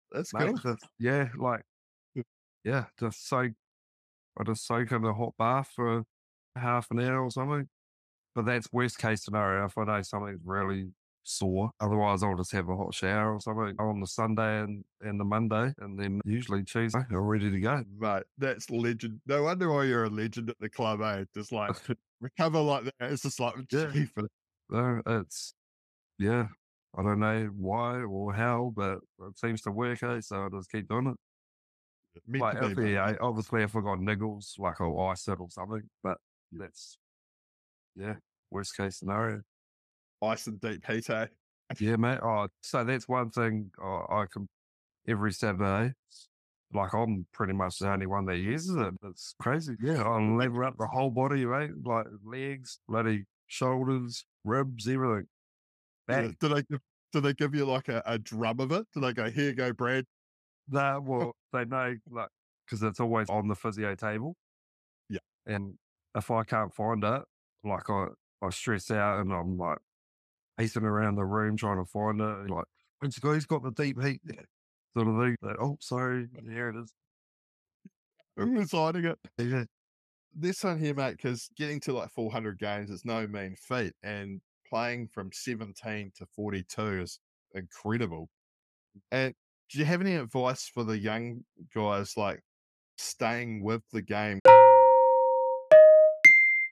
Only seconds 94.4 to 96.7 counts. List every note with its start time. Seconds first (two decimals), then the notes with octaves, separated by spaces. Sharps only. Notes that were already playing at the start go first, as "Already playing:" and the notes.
94.45 C5 A#5
95.72 D#5
96.25 C7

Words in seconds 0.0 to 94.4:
That's mate, cool. yeah, like yeah, just soak. I just soak in a hot bath for half an hour or something. But that's worst case scenario. If I know something's really sore, otherwise I'll just have a hot shower or something on the Sunday and, and the Monday, and then usually Tuesday I'm ready to go. Mate, that's legend. No wonder why you're a legend at the club, eh? Just like recover like that. It's just like yeah. No, it's yeah, I don't know why or how, but it seems to work, eh? So I just keep doing it. Like, if, yeah, obviously, if I got niggles, like I'll ice it or something, but that's, yeah, worst case scenario. Ice and deep heat, eh? yeah, mate. Oh, so that's one thing oh, I can, every Saturday, like I'm pretty much the only one that uses it. It's crazy. Yeah, I'll lever up the whole body, right? Like legs, bloody shoulders, ribs, everything. Yeah. Do they give, do they give you like a, a drum of it? Do they go, here you go, Brad? No, well, they know, like, because it's always on the physio table. Yeah. And if I can't find it, like, I, I stress out and I'm like pacing around the room trying to find it. Like, he's got the deep heat sort of thing. Like, oh, sorry, here it is. I'm deciding it. Yeah. This one here, mate, because getting to like 400 games is no mean feat. And playing from 17 to 42 is incredible. And do you have any advice for the young guys like staying with the game?